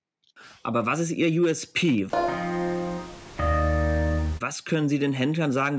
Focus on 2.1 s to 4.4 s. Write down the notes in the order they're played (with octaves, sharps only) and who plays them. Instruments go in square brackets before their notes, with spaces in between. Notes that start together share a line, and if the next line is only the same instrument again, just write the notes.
[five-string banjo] F4
[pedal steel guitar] F3 C4 D#4
[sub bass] D#2 [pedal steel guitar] D#3 A#3 D#5 [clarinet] D5